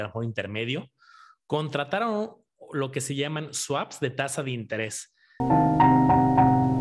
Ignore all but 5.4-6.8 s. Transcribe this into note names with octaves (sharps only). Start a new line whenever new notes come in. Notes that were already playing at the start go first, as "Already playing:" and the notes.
Already playing: C3 A#3 F#5 A#5
D#3 F5 A5
C3 F#5 A#5
C3 F#5 A#5
C3 F#5 A#5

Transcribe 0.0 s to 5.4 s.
a lo intermedio. Contrataron lo que se llaman swaps de tasa de interés.